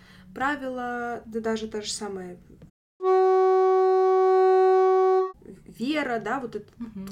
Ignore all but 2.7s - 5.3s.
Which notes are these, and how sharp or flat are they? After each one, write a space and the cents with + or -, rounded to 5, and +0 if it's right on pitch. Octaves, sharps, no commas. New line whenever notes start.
F#4 +25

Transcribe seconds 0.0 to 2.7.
правила, да даже та же самая